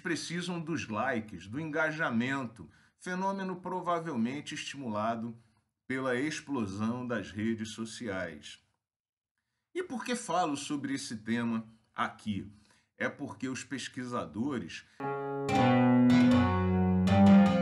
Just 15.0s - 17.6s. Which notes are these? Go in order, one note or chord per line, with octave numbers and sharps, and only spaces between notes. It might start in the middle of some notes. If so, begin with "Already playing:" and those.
Already playing: C#3 C#4
C4
B2 B3
E3
F3
F#2 F#3
G2 G3
F2 F3
F3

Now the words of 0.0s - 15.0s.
precisam dos likes, do engajamento, fenômeno provavelmente estimulado pela explosão das redes sociais. E por que falo sobre esse tema aqui? É porque os pesquisadores